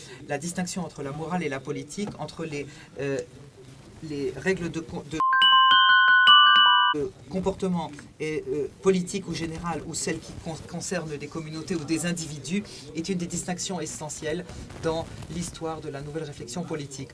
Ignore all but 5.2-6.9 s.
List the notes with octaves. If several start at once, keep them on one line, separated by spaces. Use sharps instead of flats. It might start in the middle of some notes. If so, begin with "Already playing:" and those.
Already playing: C6
G6
F#7
C6
F#6 G7
F#6
F#6
D6 F#7
G6
F#7
B5